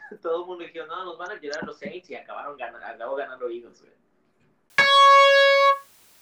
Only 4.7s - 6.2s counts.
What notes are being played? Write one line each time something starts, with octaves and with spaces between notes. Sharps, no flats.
C#5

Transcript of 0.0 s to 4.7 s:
todo el mundo dijo, no, nos van a ayudar los Saints y acabaron ganando, acabó ganando Eagles, güey.